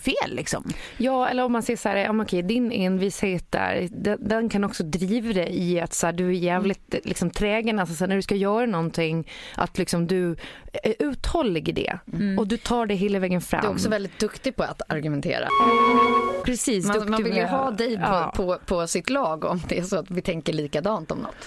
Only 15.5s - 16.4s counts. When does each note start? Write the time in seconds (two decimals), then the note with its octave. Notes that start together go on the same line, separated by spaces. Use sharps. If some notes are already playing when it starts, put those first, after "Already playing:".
Already playing: G#4 C#6
15.59 A#3 A#4
15.78 B3 B4
15.88 A#3 A#4
15.97 G#4
16.06 F#4
16.29 C#5